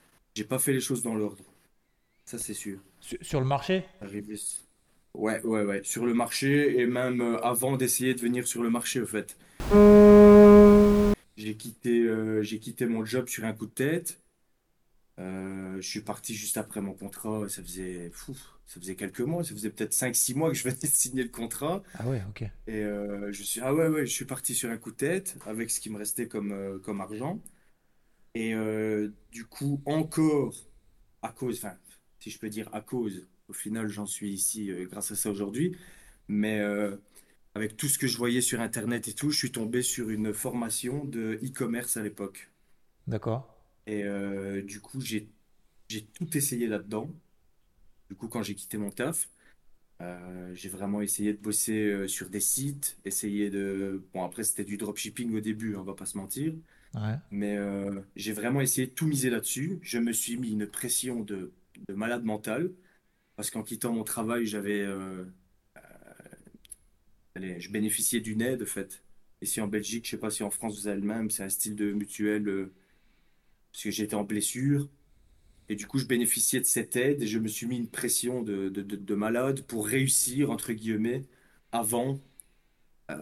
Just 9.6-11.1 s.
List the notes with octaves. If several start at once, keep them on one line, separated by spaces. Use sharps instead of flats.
G#3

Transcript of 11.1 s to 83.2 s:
J'ai quitté, euh, j'ai quitté mon job sur un coup de tête. Euh, je suis parti juste après mon contrat. Ça faisait, fou, ça faisait quelques mois. Ça faisait peut-être cinq six mois que je venais de signer le contrat. Ah ouais, ok. Et euh, je suis, ah ouais, ouais, je suis parti sur un coup de tête avec ce qui me restait comme, euh, comme argent. Et euh, du coup, encore à cause, enfin, si je peux dire à cause, au final, j'en suis ici grâce à ça aujourd'hui. Mais avec tout ce que je voyais sur Internet et tout, je suis tombé sur une formation de e-commerce à l'époque. D'accord. Et du coup, j'ai tout essayé là-dedans. Du coup, quand j'ai quitté mon taf, euh, j'ai vraiment essayé de bosser euh, sur des sites, essayer de... Bon, après, c'était du dropshipping au début, on va pas se mentir. Ouais. Mais euh, j'ai vraiment essayé de tout miser là-dessus. Je me suis mis une pression de, de malade mental. Parce qu'en quittant mon travail, j'avais... allez, je bénéficiais d'une aide, en fait. Ici en Belgique, je sais pas si en France vous avez le même, c'est un style de mutuelle, parce que j'étais en blessure. Et du coup, je bénéficiais de cette aide et je me suis mis une pression de, de, de, de malade pour réussir, entre guillemets, avant,